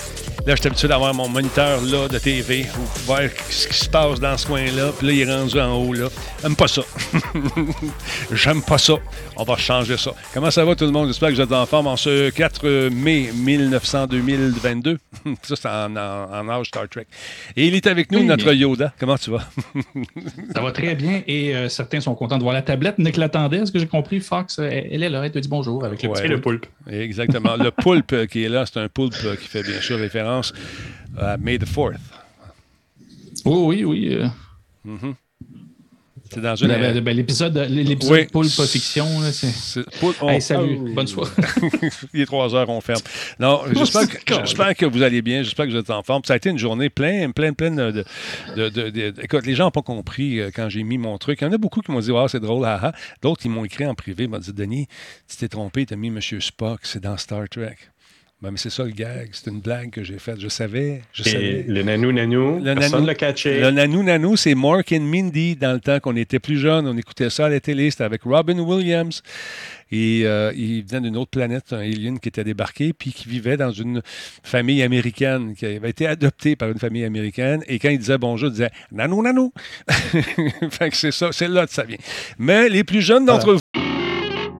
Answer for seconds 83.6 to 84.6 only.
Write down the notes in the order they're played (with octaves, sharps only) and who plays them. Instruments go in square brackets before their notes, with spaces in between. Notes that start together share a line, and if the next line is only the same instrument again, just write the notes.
[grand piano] E2 C#3 F#3 [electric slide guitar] C#4 D#4
[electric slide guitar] F4 G4
G#4
G4
F#4 G#4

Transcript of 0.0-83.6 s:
Là, j'étais habitué d'avoir mon moniteur là de TV pour voir ce qui se passe dans ce coin-là. Puis là, il est rendu en haut là. J'aime pas ça. J'aime pas ça. On va changer ça. Comment ça va tout le monde? J'espère que vous êtes en forme en ce 4 mai 1900-2022. ça, c'est en, en, en, âge Star Trek. Et il est avec nous, oui, notre Yoda. Comment tu vas? ça va très bien. Et euh, certains sont contents de voir la tablette. Nick l'attendait. Est-ce que j'ai compris? Fox, elle est là. Elle te dit bonjour avec le ouais, petit le poulpe. Exactement. le poulpe qui est là, c'est un poulpe qui fait bien sûr référence à May the 4th. Oh, oui, oui. Euh... Mm -hmm. C'est dans une. Ben, ben, l'épisode l'épisode oui. Poulpe Fiction. C'est... On... Hey, salut. Oh. Bonne soirée. Il est 3 heures, on ferme. Non, j'espère que, j'espère que vous allez bien. J'espère que vous êtes en forme. Ça a été une journée pleine, pleine, pleine de. de, de, de écoute, les gens n'ont pas compris quand j'ai mis mon truc. Il y en a beaucoup qui m'ont dit, oh, c'est drôle, haha. D'autres, ils m'ont écrit en privé. Ils m'ont dit, Denis, tu t'es trompé, tu as mis M. Spock, c'est dans Star Trek. Ben, mais c'est ça le gag. C'est une blague que j'ai faite. Je savais. Je Et savais. Le nanou nanou, le personne ne l'a catché. Le nanou nanou, c'est Mark and Mindy dans le temps qu'on était plus jeunes. On écoutait ça à la télé. C'était avec Robin Williams. Et euh, il venait d'une autre planète, un alien qui était débarqué, puis qui vivait dans une famille américaine, qui avait été adopté par une famille américaine. Et quand il disait bonjour, il disait nanou nanou. fait que c'est ça, c'est là que ça vient. Mais les plus jeunes d'entre voilà.